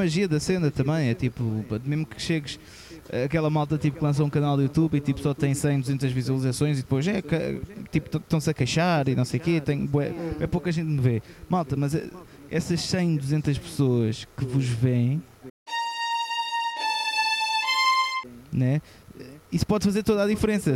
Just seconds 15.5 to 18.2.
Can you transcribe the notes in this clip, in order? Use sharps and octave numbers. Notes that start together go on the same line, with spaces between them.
A#5
A5
C6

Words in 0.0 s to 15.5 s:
magia da cena também. É tipo, mesmo que chegues aquela malta tipo que lança um canal do YouTube e tipo só tem 100, 200 visualizações e depois é tipo estão-se a queixar e não sei o quê, tem, bué- é pouca gente me vê. Malta, mas eh, essas 100, 200 pessoas que vos veem,